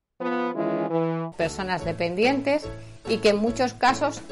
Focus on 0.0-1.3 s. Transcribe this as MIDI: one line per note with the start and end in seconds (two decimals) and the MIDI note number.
0.21 0.49 53
0.21 0.49 59
0.55 0.88 51
0.55 0.88 52
0.55 0.88 56
0.55 0.88 61
0.55 0.88 64
0.55 0.88 65
0.89 1.25 52